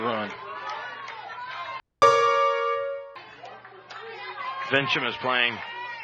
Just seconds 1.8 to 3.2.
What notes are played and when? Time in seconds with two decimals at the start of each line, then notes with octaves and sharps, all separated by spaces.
2.02 A#4 C#5 D6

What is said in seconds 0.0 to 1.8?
run.